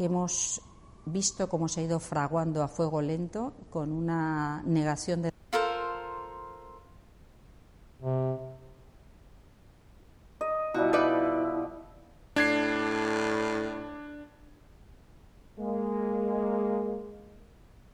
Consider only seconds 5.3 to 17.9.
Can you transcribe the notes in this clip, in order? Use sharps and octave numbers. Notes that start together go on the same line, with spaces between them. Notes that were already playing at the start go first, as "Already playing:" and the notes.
F4 A4 A#4 C5
C3
D#5
B2 F3 G3 E4 F#4
D#4 B4 D5
A2 D4 G#6 C7
G#3 A#3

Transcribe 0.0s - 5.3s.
hemos visto cómo se ha ido fraguando a fuego lento, con una negación de